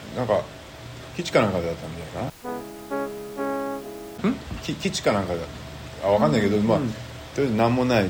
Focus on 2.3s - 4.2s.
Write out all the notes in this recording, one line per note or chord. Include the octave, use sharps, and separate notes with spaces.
C#3 G#3 B3 E4 G#4
C#3 G#3 C#4 E4 G#4
C#3 G#3 C#4 E4 G#4
C#3 G#3 E4 G#4